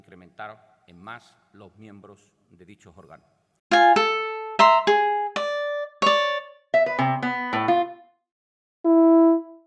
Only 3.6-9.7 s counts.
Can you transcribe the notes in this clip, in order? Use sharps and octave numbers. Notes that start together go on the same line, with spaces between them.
F4 G#5
A4
E5 A#5 C6
G#4
D5
C#5 D5
E5
B4
C3
B3
A2
F4
E4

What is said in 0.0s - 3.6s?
incrementar en más los miembros de dichos órganos.